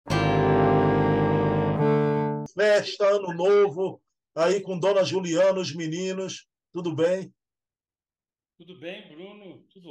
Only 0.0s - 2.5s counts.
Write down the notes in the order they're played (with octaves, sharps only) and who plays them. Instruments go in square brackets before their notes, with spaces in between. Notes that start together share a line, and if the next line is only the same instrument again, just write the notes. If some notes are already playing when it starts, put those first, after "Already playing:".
[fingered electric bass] G#1 [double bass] D3 A#3 [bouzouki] E4 F4 G4
[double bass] D3 A3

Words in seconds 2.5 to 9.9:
festa, ano novo, aí com Dona Juliana, os meninos? Tudo bem? Tudo bem, Bruno, tudo